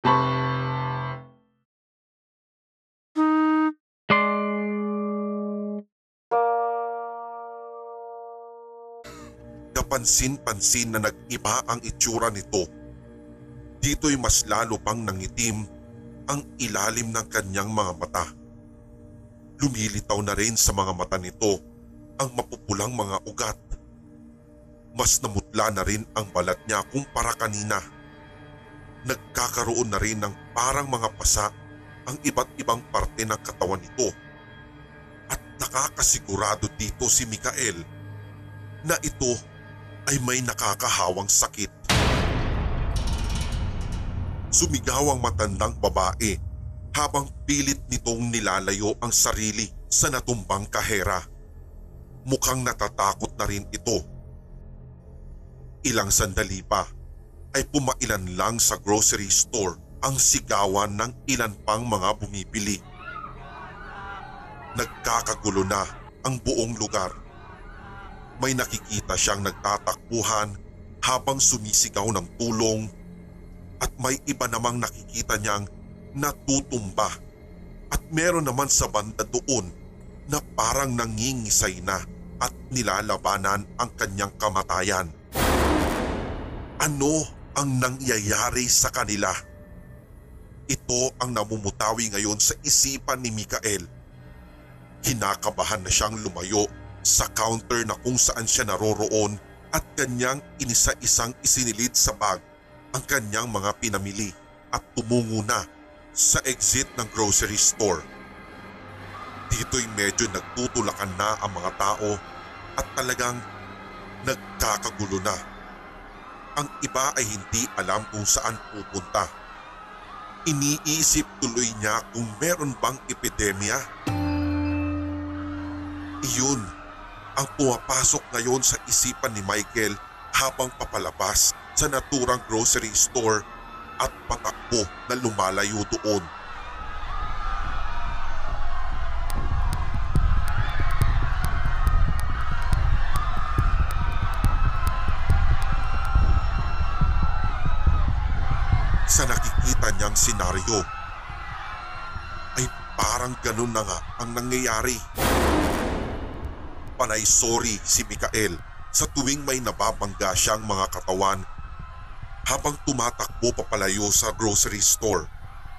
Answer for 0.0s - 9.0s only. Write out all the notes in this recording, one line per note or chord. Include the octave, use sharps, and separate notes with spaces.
F1 C3 A5 B5 C#6
D#4
G#3 D5 C6
A#3 D5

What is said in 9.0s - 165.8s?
Kapansin-pansin na nag-iba ang itsura nito Dito'y mas lalo pang nangitim ang ilalim ng kanyang mga mata. Lumilitaw na rin sa mga mata nito ang mapupulang mga ugat. Mas namutla na rin ang balat niya kumpara kanina. Nagkakaroon na rin ng parang mga pasa ang iba't ibang parte ng katawan nito. At nakakasigurado dito si Mikael na ito ay may nakakahawang sakit. Sumigaw ang matandang babae habang pilit nitong nilalayo ang sarili sa natumbang kahera. Mukhang natatakot na rin ito. Ilang sandali pa ay pumailan lang sa grocery store ang sigawan ng ilan pang mga bumibili. Nagkakagulo na ang buong lugar. May nakikita siyang nagtatakbuhan habang sumisigaw ng tulong at may iba namang nakikita niyang natutumba at meron naman sa banda doon na parang nangingisay na at nilalabanan ang kanyang kamatayan. Ano ang nangyayari sa kanila? Ito ang namumutawi ngayon sa isipan ni Mikael. Kinakabahan na siyang lumayo sa counter na kung saan siya naroroon at kanyang inisa-isang isinilid sa bag ang kanyang mga pinamili at tumungo na sa exit ng grocery store. Dito'y medyo nagtutulakan na ang mga tao at talagang nagkakagulo na. Ang iba ay hindi alam kung saan pupunta. Iniisip tuloy niya kung meron bang epidemya. Iyon ang pumapasok ngayon sa isipan ni Michael habang papalabas sa naturang grocery store at patakbo na lumalayo doon. Nakikita niyang senaryo ay parang ganun na nga ang nangyayari. Panay sorry si Mikael sa tuwing may nababangga siyang mga katawan habang tumatakbo papalayo sa grocery store.